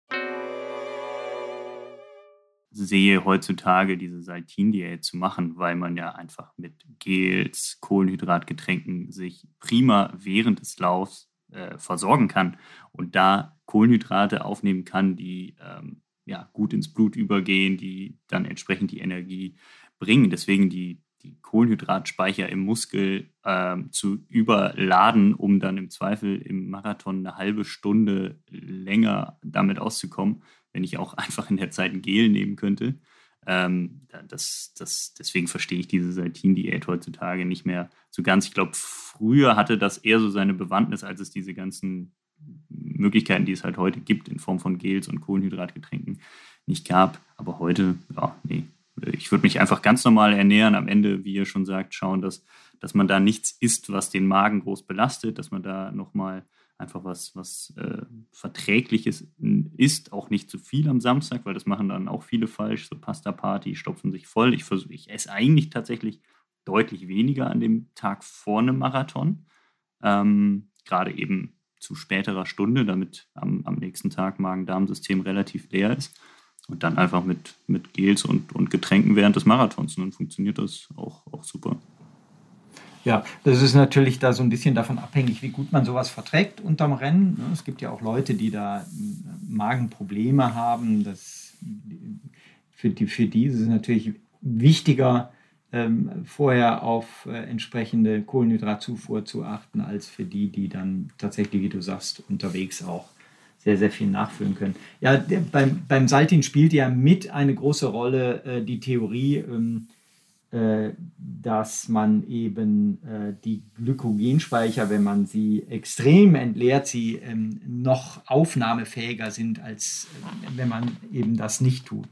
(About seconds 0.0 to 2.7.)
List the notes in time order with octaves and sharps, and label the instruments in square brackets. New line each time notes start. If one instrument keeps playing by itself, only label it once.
[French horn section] B2 [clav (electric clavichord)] C4 F#4 [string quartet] G#4 D5 [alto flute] C#5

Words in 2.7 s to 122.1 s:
sehe, heutzutage diese Saltin-Diät zu machen, weil man ja einfach mit Gels, Kohlenhydratgetränken sich prima während des Laufs äh, versorgen kann und da Kohlenhydrate aufnehmen kann, die ähm, ja, gut ins Blut übergehen, die dann entsprechend die Energie bringen. Deswegen die, die Kohlenhydratspeicher im Muskel ähm, zu überladen, um dann im Zweifel im Marathon eine halbe Stunde länger damit auszukommen, wenn ich auch einfach in der Zeit ein Gel nehmen könnte. Ähm, das, das, deswegen verstehe ich diese Saltin-Diät heutzutage nicht mehr so ganz. Ich glaube, früher hatte das eher so seine Bewandtnis, als es diese ganzen Möglichkeiten, die es halt heute gibt, in Form von Gels und Kohlenhydratgetränken, nicht gab. Aber heute, ja, nee, ich würde mich einfach ganz normal ernähren. Am Ende, wie ihr schon sagt, schauen, dass, dass man da nichts isst, was den Magen groß belastet, dass man da nochmal einfach was, was äh, Verträgliches isst, auch nicht zu viel am Samstag, weil das machen dann auch viele falsch. So Pasta-Party, stopfen sich voll. Ich, versuch, ich esse eigentlich tatsächlich deutlich weniger an dem Tag vor einem Marathon. Ähm, Gerade eben zu späterer Stunde, damit am, am nächsten Tag Magen-Darm-System relativ leer ist. Und dann einfach mit, mit Gels und, und Getränken während des Marathons. Und dann funktioniert das auch, auch super. Ja, das ist natürlich da so ein bisschen davon abhängig, wie gut man sowas verträgt unterm Rennen. Ne? Es gibt ja auch Leute, die da Magenprobleme haben. Das, für, die, für die ist es natürlich wichtiger, ähm, vorher auf äh, entsprechende Kohlenhydratzufuhr zu achten, als für die, die dann tatsächlich, wie du sagst, unterwegs auch sehr, sehr viel nachfüllen können. Ja, der, beim, beim Saltin spielt ja mit eine große Rolle äh, die Theorie, ähm, äh, dass man eben äh, die Glykogenspeicher, wenn man sie extrem entleert, sie ähm, noch aufnahmefähiger sind, als äh, wenn man eben das nicht tut.